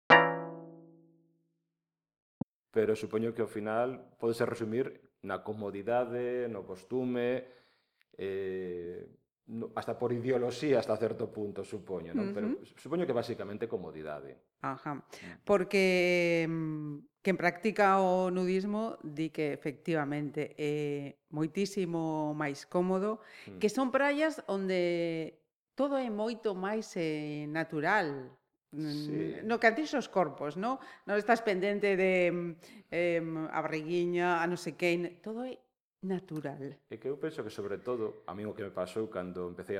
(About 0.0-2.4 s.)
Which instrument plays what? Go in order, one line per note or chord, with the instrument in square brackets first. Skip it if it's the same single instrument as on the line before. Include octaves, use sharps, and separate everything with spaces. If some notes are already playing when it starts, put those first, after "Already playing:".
[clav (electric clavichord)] E3 C#4 E4 F4 D5 A#5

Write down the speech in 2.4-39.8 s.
pero supoño que ao final podese resumir na comodidade, no costume, eh, no, hasta por ideoloxía hasta certo punto, supoño, non? Uh -huh. Pero supoño que basicamente comodidade. Ajá. Mm. Porque mm, quen practica o nudismo di que efectivamente é moitísimo máis cómodo, mm. que son praias onde todo é moito máis eh, natural, Sí. No que antes os corpos, no? Non estás pendente de eh, a barriguinha, a non sei quen, todo é natural. E que eu penso que sobre todo, a mí o que me pasou cando empecé